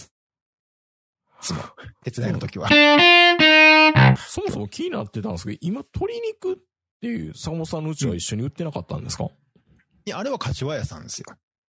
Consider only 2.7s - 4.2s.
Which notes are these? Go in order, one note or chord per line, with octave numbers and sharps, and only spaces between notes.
D4
F4
D#4
C2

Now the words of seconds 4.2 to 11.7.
そもそも気になってたんですけど、今鶏肉っていう坂本さんのうちは一緒に売ってなかったんですか、いや、あれは柏屋さんですよ。